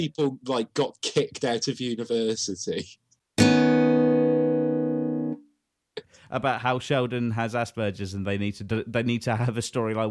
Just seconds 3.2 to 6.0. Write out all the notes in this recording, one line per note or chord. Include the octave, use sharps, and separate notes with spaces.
D#3 B3 C#4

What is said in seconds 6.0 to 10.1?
about how Sheldon has Asperger's and they need to they need to have a storyline